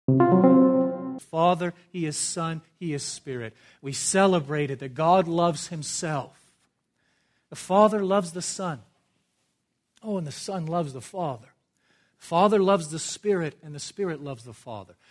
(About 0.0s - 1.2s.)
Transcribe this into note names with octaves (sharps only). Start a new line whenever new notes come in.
C3
F4
F#3
C4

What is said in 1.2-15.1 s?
Father, He is Son, He is Spirit. We celebrate it that God loves Himself. The Father loves the Son. Oh, and the Son loves the Father. Father loves the Spirit, and the Spirit loves the Father.